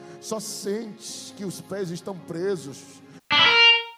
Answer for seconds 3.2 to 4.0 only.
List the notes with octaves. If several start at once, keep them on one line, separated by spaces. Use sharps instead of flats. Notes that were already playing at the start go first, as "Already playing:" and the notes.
D4
E4
A#4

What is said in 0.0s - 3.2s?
só sente que os pés estão presos